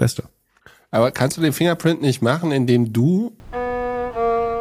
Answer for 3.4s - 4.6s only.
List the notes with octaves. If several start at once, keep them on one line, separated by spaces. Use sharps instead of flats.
B3
A#3